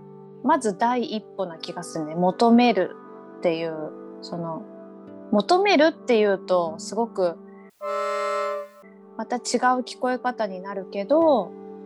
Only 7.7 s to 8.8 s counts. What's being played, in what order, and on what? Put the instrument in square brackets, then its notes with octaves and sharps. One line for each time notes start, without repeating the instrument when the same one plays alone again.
[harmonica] G#3 C6 E6 [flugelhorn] D5